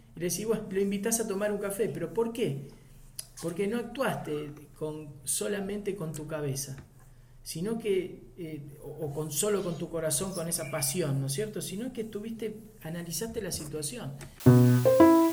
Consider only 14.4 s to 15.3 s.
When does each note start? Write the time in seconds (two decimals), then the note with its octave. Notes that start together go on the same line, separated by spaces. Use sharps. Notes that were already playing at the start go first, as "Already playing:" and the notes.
14.46 B2
14.85 C5
15.00 E4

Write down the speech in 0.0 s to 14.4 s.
y le decís, bueno, lo invitas a tomar un café. ¿Pero por qué? Porque no actuaste con, solamente con tu cabeza, sino que, eh, o, con solo con tu corazón, con esa pasión, ¿no es cierto? Sino que tuviste, analizaste la situación